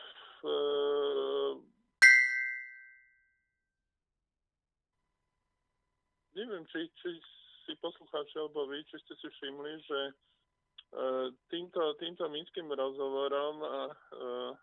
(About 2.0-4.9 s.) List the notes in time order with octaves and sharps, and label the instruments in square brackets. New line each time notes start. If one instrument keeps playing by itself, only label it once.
[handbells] G6 B6 C7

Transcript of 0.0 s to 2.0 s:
e,